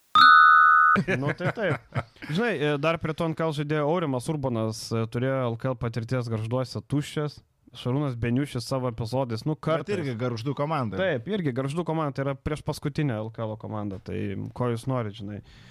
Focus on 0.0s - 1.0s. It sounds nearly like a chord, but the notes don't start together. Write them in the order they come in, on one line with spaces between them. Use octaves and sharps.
D#6 E6 F#6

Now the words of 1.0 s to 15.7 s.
nu, tai taip. Žinai, e, dar prie to NKL žaidėjo Aurimas Urbanas, e, turėjo LKL patirties garžduose tuščias Šarūnas Beniušis savo epizodais, nu kartais. Bet irgi garždų komanda. Taip, irgi garždų komanda, tai yra prieš paskutinę LKL komanda, tai ko jūs norite, žinai.